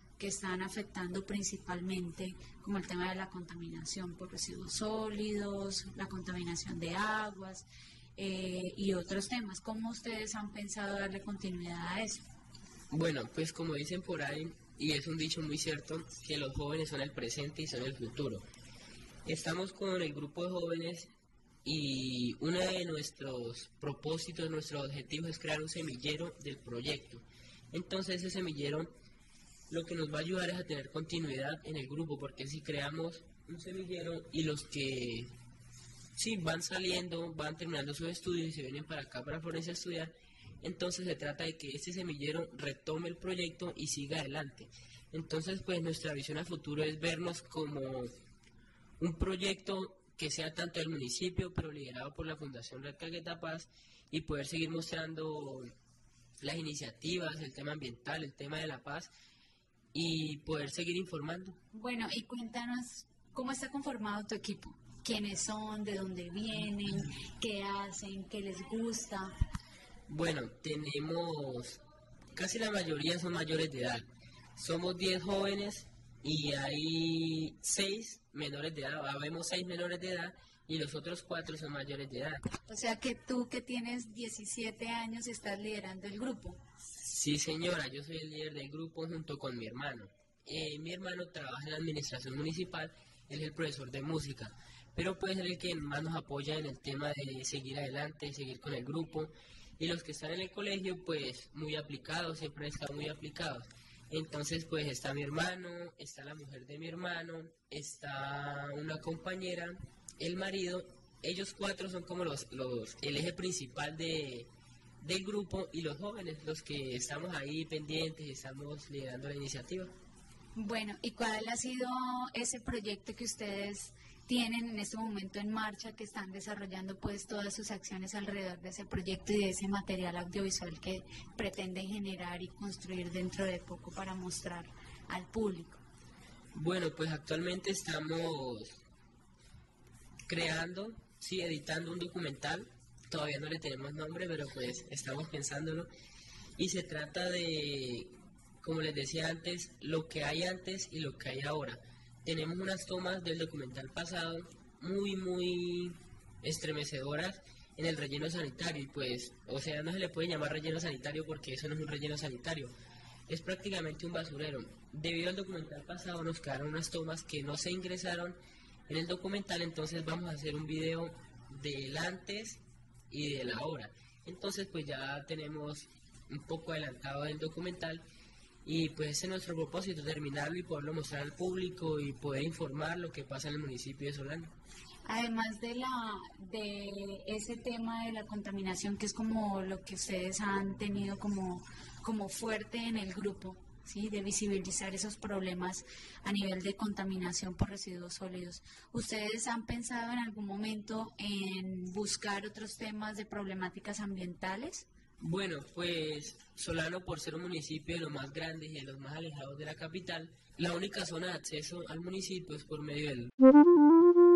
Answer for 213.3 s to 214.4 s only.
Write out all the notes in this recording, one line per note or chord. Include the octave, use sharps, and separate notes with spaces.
C4
D4
F4
D4
E4
F4
F4